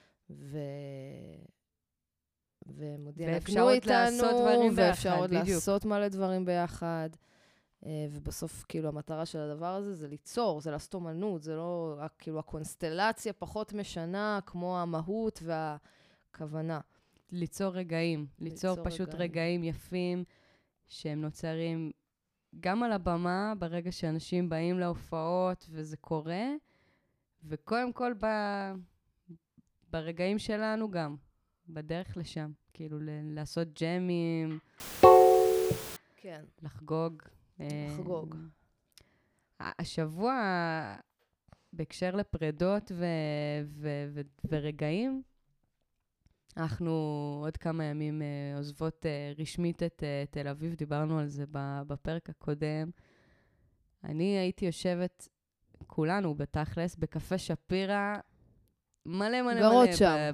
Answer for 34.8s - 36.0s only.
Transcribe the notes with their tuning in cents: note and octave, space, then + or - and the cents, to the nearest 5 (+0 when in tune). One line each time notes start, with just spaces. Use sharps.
F#4 +0 A4 +0 C5 +10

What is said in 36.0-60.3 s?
כן. לחגוג. לחגוג. אה, השבוע, בהקשר לפרדות ו- ו- ו- ורגעים, אנחנו עוד כמה ימים אה, עוזבות אה, רשמית את אה, תל אביב, דיברנו על זה בפרק הקודם. אני הייתי יושבת, כולנו בתכלס, בקפה שפירא, מלא מלא מלא. גרות שם,